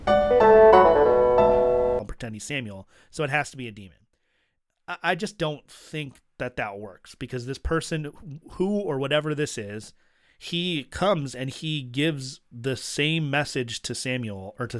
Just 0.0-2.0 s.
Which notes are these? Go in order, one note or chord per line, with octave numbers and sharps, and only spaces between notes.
D5 F#5
B3
A3 E5 A5
F#3 F#5 B5
E3
D3
B2
E5 A5